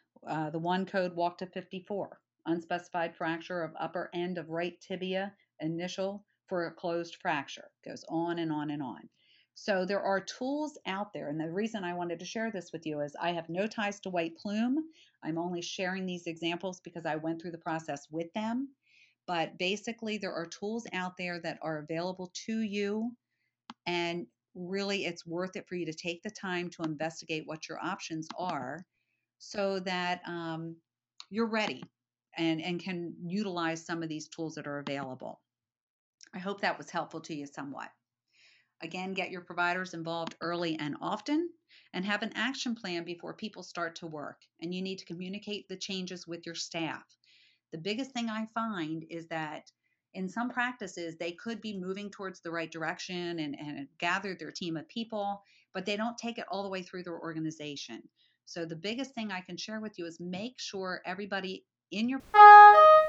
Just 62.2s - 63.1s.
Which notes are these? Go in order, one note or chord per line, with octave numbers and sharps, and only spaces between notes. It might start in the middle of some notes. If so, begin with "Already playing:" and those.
G#4
D#5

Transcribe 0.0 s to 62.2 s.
uh, the one code walked to 54, unspecified fracture of upper end of right tibia, initial for a closed fracture. Goes on and on and on. So there are tools out there. And the reason I wanted to share this with you is I have no ties to White Plume. I'm only sharing these examples because I went through the process with them. But basically, there are tools out there that are available to you. And really, it's worth it for you to take the time to investigate what your options are so that um, you're ready and, and can utilize some of these tools that are available. I hope that was helpful to you somewhat. Again, get your providers involved early and often, and have an action plan before people start to work. And you need to communicate the changes with your staff the biggest thing I find is that in some practices, they could be moving towards the right direction and, and gather their team of people, but they don't take it all the way through their organization. So, the biggest thing I can share with you is make sure everybody in your